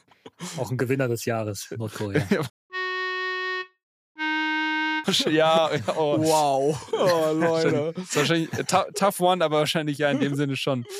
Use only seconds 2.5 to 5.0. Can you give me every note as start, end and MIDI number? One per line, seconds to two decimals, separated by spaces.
2.72 3.61 66
4.18 4.99 63